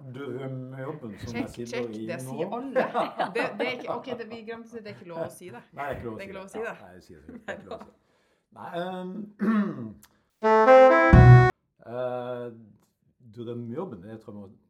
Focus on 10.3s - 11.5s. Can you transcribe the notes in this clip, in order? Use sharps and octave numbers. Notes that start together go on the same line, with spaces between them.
A3
C4
E4
B2 F#4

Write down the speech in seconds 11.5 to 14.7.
uh, drømmejobben, det tror jeg må